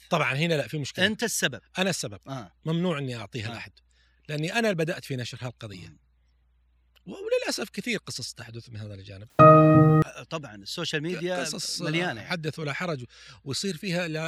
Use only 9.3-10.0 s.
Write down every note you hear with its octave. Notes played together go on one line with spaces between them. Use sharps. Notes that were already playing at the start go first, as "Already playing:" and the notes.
D#3 D#5 D#6
D#3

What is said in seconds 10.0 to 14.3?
آه، طبعا ال social media قصص مليانة. حدث ولا حرج ويصير فيها